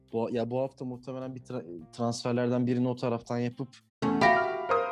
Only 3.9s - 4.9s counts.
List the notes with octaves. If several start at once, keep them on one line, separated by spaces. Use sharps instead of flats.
E2 A3 C#4
F#4 G4 E5 F5 B5 A#6
F6
A#4 C5 D#6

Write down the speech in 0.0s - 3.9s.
bu, ya bu hafta muhtemelen bir tra- transferlerden birini o taraftan yapıp